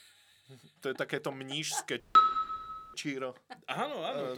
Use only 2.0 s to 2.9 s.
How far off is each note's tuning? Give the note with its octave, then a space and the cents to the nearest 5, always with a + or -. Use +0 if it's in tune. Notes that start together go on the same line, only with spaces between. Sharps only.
E6 -35